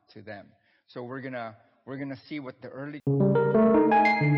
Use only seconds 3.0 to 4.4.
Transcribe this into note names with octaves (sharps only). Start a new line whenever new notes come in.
C#3
G3
A#4
A3
D#4
G#5
C7
D3